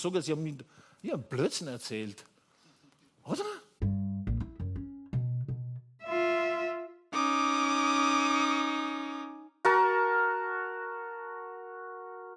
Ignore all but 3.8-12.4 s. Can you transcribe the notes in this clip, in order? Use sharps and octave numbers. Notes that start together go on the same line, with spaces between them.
G2
A#1
E4
F#2
C#4
B2
B2
F4 E5
C#4 D#4 D6 D#6
F#4 A#4 A5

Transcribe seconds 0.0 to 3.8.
Sogar sie haben mir ja, Blödsinn erzählt. Oder?